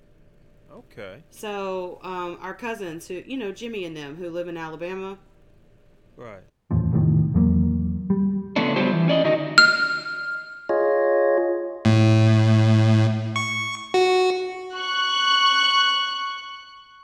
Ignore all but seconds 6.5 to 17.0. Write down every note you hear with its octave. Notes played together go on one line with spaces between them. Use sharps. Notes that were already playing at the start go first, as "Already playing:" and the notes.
D#1 A1 F2 F3
C2 F2 A2 D#3
E2 F#3 A#3
G3
C#3 F3 A3 B3 C#4 D4
F#3 G3 B3 F4 G4 C5
E3
C#4 D5 D#5
D3 D#4 F#4 D#5
F6
F4 G#4 C#5 D#5
A2
C#6
F#4
C#6 F#6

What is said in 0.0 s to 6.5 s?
Okay. So, um, our cousins who, you know, Jimmy and them who live in Alabama. Right.